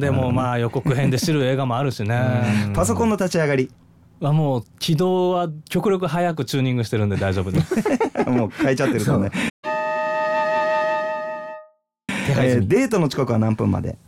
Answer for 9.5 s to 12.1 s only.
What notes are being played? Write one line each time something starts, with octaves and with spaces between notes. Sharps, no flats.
D#5 A5